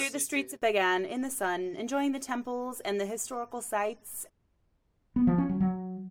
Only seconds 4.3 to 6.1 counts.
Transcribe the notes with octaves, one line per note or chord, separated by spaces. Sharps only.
B3
F3
C#4
F#3
F#3